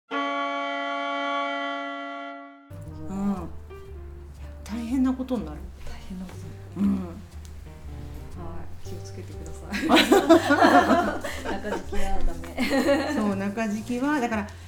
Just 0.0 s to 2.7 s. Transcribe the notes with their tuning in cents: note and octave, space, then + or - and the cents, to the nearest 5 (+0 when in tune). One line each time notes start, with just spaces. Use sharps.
C#4 +30 F5 -30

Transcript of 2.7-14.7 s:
うん、大変なことになる、大変なことうん、はい。気をつけてください。中敷きはダメ。そう中敷きはだから